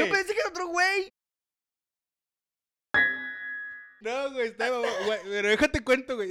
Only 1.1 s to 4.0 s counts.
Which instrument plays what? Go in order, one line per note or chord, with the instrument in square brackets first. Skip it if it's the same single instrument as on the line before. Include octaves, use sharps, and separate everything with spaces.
[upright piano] G#6 A#6 B6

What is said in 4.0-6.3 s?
No, güey, está, güey, pero déjate cuento, güey.